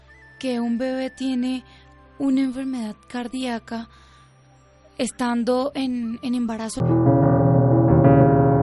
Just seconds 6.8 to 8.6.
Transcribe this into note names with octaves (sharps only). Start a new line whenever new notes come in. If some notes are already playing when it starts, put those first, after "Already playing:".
Already playing: E1
E3
C#3
E1
E1
E1
E3
D#2
C#3
C#3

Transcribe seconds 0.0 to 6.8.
que un bebé tiene una enfermedad cardíaca estando en, en embarazo